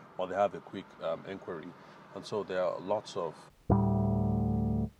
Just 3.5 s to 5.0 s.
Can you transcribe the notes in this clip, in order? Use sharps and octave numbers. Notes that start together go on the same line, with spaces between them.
D2 A2 G3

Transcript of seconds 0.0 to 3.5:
or they have a quick um, inquiry. And so there are lots of